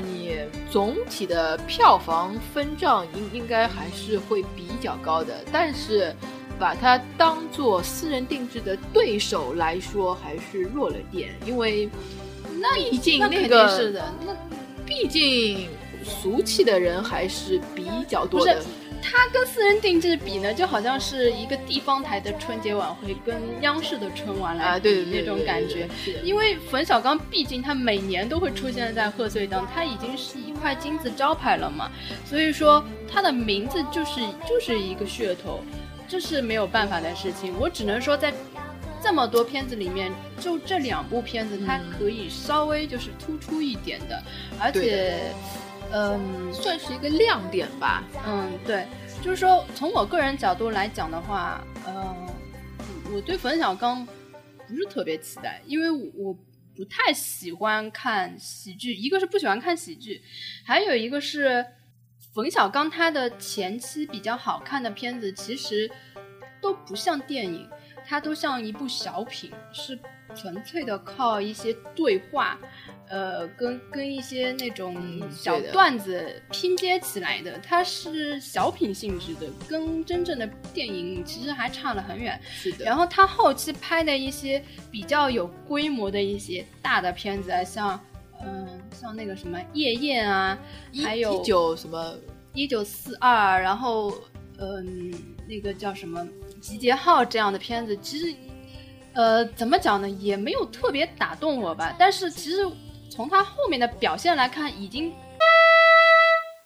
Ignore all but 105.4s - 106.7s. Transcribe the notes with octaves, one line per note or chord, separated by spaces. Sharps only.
E5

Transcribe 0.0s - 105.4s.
你总体的票房分账应应该还是会比较高的，但是把它当做私人定制的对手来说，还是弱了点，因为那毕竟那个是的那。毕竟俗气的人还是比较多的。他跟私人定制比呢，就好像是一个地方台的春节晚会跟央视的春晚来比那种感觉。因为冯小刚毕竟他每年都会出现在贺岁档，他已经是一块金字招牌了嘛，所以说他的名字就是就是一个噱头，这是没有办法的事情。我只能说在。这么多片子里面，就这两部片子，它可以稍微就是突出一点的，而且，嗯，算是一个亮点吧。嗯，对，就是说从我个人角度来讲的话，嗯，我对冯小刚不是特别期待，因为我不太喜欢看喜剧，一个是不喜欢看喜剧，还有一个是冯小刚他的前期比较好看的片子，其实都不像电影。它都像一部小品，是纯粹的靠一些对话，呃，跟跟一些那种小段子拼接起来的。它是小品性质的，跟真正的电影其实还差了很远。是的。然后他后期拍的一些比较有规模的一些大的片子，像嗯，像那个什么《夜宴》啊，还有一九什么一九四二，然后嗯，那个叫什么？集结号这样的片子，其实，呃，怎么讲呢，也没有特别打动我吧。但是其实从他后面的表现来看，已经